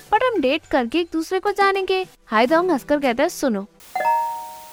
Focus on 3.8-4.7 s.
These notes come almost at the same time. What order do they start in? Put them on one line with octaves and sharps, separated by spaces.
F#5 D#5 A#5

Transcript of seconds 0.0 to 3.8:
बट हम डेट करके एक दूसरे को जानेंगे। हाई दोंग हंसकर कहता है, सुनो,